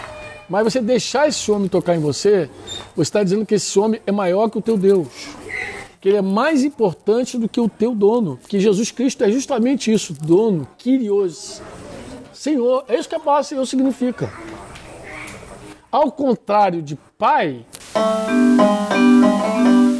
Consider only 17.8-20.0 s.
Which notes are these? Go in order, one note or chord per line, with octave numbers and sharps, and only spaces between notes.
G3 A3
B3 D4 G4
G3 G#3
G3 B3 D4 G4
G3 G#3
G#3
A3
B3 D4 G4
G3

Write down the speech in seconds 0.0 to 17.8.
Mas você deixar esse homem tocar em você, você está dizendo que esse homem é maior que o teu Deus. Que ele é mais importante do que o teu dono. Que Jesus Cristo é justamente isso, dono, Kyrios. Senhor, é isso que a palavra Senhor significa. Ao contrário de pai,